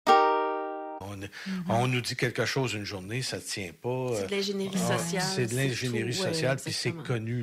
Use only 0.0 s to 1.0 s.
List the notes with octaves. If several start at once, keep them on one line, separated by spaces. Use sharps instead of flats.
D#4 G4 A#4